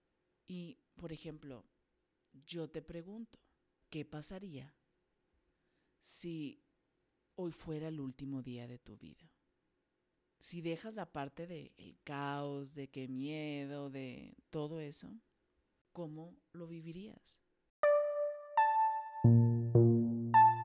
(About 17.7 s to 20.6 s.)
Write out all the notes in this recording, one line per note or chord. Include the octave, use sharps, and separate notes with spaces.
D5
A5
A#2
A#2
A5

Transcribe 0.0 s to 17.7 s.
Y, por ejemplo, yo te pregunto, ¿qué pasaría si hoy fuera el último día de tu vida. Si dejas la parte del el caos, de qué miedo, de todo eso, ¿cómo lo vivirías?